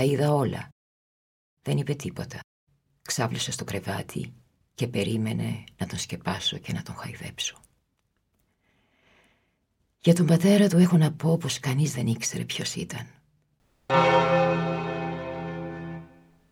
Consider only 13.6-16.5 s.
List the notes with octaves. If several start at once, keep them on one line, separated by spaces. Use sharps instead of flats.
E2 C3